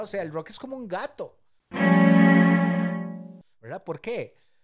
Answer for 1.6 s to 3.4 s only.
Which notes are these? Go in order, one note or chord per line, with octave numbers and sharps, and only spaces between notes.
F3 G3 A3 C#4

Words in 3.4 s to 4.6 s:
¿verdad? ¿Por qué?